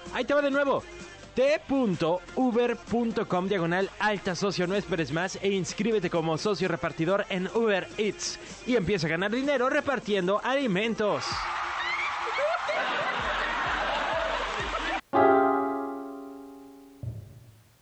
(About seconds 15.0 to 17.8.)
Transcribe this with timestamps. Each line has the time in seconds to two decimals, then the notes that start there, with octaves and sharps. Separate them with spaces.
15.13 C#4 F4 G4 G#4 E5